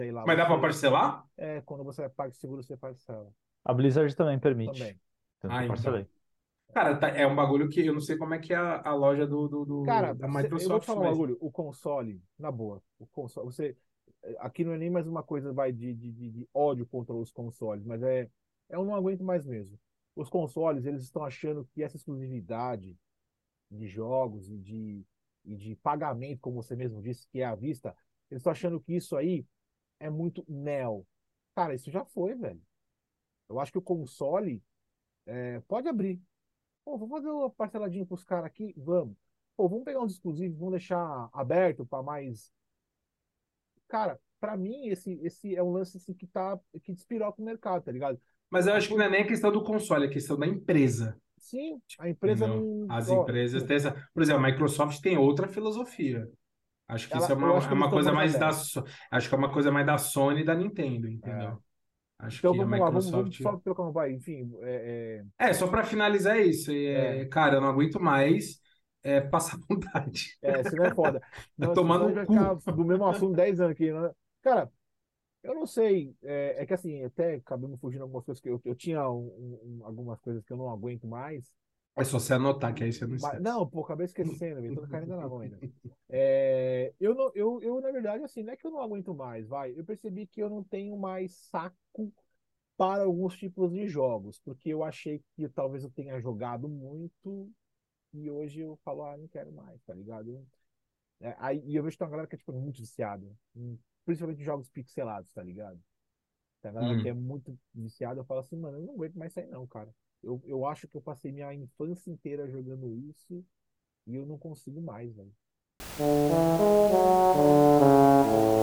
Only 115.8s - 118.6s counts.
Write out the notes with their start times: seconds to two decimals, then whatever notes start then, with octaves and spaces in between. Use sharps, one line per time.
115.99 D3
116.29 E3
116.59 G#3
116.89 F#3
117.35 D3
117.80 C#3
118.24 A2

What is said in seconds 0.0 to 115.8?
Aí lá Mas dá pra você, parcelar? é, quando você vai PagSeguro, você parcela A Blizzard também permite. também. Tanto Ah, que então. parcelei. Cara, tá- é um bagulho que eu não sei como é que é a, a loja do, do, do- Cara, da cê- eu vou te Microsoft falar um bagulho, o console, na boa, o console, você, aqui não é nem mais uma coisa vai de, de, de- ódio contra os consoles, mas é, é eu não aguento mais mesmo. Os consoles, eles estão achando que essa exclusividade de jogos e de, e de pagamento, como você mesmo disse, que é à vista, eles estão achando que isso aí é muito neo. Cara, isso já foi, velho. Eu acho que o console é, pode abrir. Pô, vamos fazer uma parceladinha pros caras aqui? Vamos. Pô, vamos pegar uns exclusivos, vamos deixar aberto para mais. Cara, pra mim, esse, esse é um lance assim, que tá, que despiroca o mercado, tá ligado? Mas eu É acho que não é nem questão do console, é questão da empresa. Sim, a empresa não. As ó, empresas têm essa. Por exemplo, a Microsoft tem outra filosofia. Acho que isso ela, é eu uma, é uma coisa mais da. Acho que é uma coisa mais da Sony e da Nintendo, É. entendeu? Acho Então que a vamos lá, vamos, vamos Microsoft. só trocar vai. Enfim, é, É, só pra finalizar isso. é, É, cara, eu não aguento mais é, passar vontade. é, é, senão é foda. Não, tomar senão a no vai cu. ficar do mesmo assunto 10 anos aqui, né? Cara, eu não sei. É, é que assim, até acabamos fugindo algumas coisas que eu, eu tinha um- um- algumas coisas que eu não aguento mais. É só você anotar, que aí você não Mas, esquece. não, pô, acabei esquecendo, velho. Tô na mão ainda. É, eu, não, eu, eu, na verdade, assim, não é que eu não aguento mais, vai. Eu percebi que eu não tenho mais saco para alguns tipos de jogos, porque eu achei que talvez eu tenha jogado muito e hoje eu falo, ah, não quero mais, tá ligado? É, aí, e eu vejo que tem uma galera que é, tipo, muito viciada, principalmente em jogos pixelados, tá ligado? Tem a galera que é Hum. muito viciada, eu falo assim, mano, eu não aguento mais aí não, cara. Eu, eu acho que eu passei minha infância inteira jogando isso e eu não consigo mais, velho.